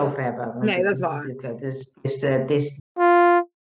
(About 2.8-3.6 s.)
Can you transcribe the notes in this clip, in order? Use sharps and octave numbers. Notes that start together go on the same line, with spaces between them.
F4